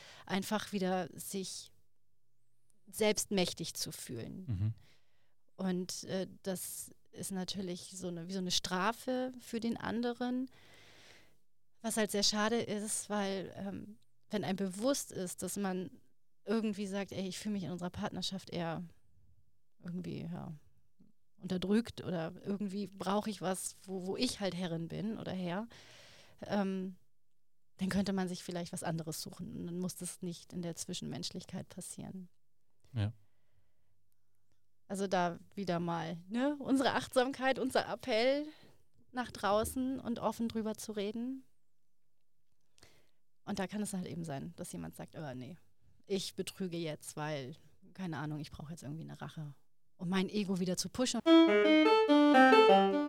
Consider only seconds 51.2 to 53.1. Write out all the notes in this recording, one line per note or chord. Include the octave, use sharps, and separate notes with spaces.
E4
G#3
D#4
A4
D4
C4
A4
G3
D4